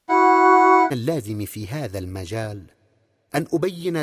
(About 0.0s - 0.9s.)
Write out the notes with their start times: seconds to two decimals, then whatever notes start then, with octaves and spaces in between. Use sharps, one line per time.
0.09 E4 F#4 F#5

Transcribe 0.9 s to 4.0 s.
اللازم في هذا المجال أن أبين